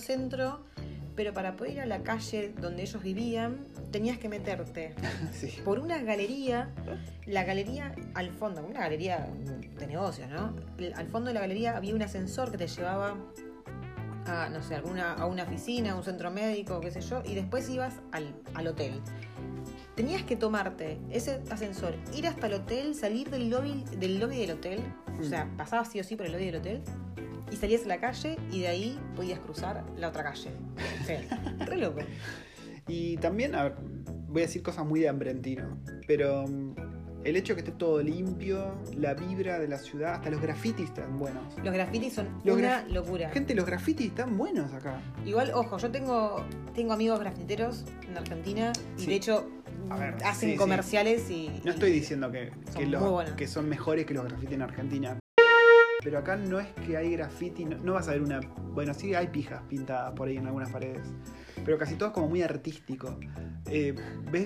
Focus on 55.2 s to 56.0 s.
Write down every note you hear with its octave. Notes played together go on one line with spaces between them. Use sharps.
A#4